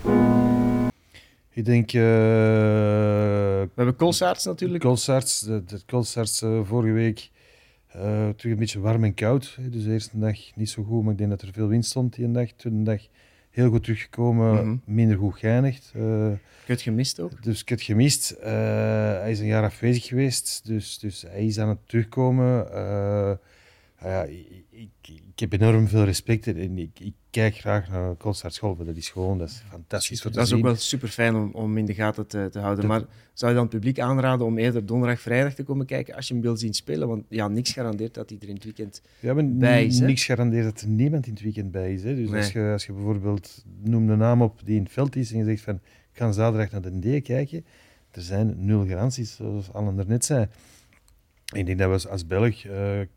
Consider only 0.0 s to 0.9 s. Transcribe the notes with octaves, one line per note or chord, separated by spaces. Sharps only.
A#2 G#3 B3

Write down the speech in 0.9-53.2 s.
Ik denk... eh We hebben Kolsaerts natuurlijk. Kolsarts, de, de eh, vorige week eh, terug een beetje warm en koud. Dus de eerste dag niet zo goed, maar ik denk dat er veel wind stond die dag. Tweede dag heel goed teruggekomen, Mhm. minder goed geëindigd. Eh, Ik heb gemist ook. dus ik heb gemist. Hij is een jaar afwezig geweest, dus, dus hij is aan het terugkomen. Eh, ja, ik, ik, ik heb enorm veel respect en ik, ik kijk graag naar golven. Dat is gewoon dat is fantastisch voor te Dat is zien. ook wel super fijn om, om in de gaten te, te houden. Dat- Maar zou je dan het publiek aanraden om eerder donderdag, vrijdag te komen kijken als je hem wil zien spelen? Want ja, niks garandeert dat hij er in het weekend bij is, hè? niks gegarandeerd dat er niemand in het weekend bij is. Hè. Dus Nee. als, je, als je bijvoorbeeld noem een naam op die in het veld is en je zegt van ik ga zaterdag naar de D kijken, er zijn nul garanties, zoals Alan er net zei. Ik denk dat we als, als Belg, eh